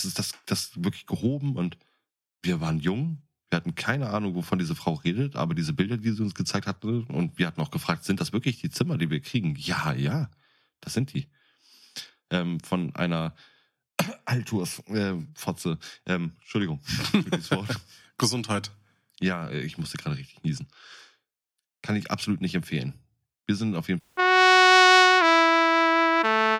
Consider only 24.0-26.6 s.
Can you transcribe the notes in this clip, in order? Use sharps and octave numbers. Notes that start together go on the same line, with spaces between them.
F#4
E4
A3